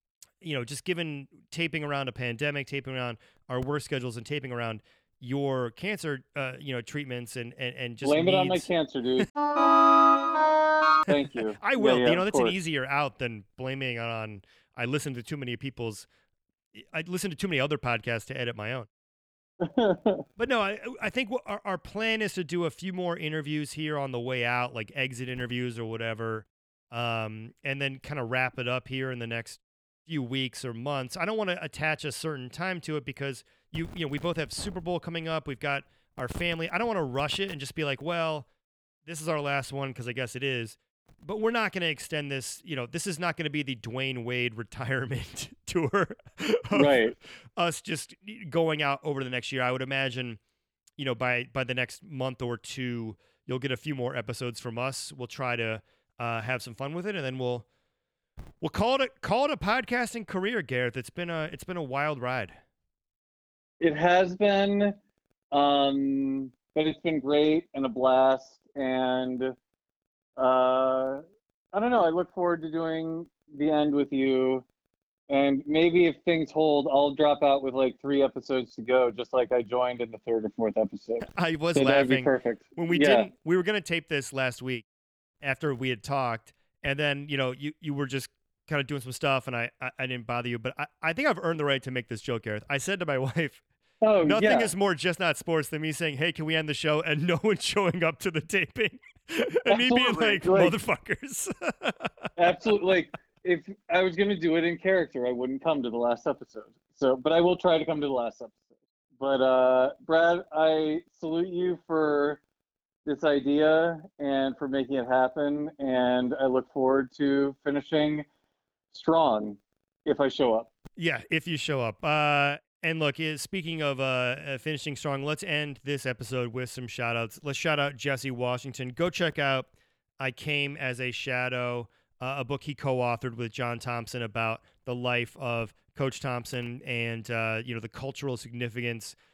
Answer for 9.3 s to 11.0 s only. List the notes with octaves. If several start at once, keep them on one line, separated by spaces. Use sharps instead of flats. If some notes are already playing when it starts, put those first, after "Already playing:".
D4
C#4 E4 D#6
D#6
D#4
C#6 D#6 F6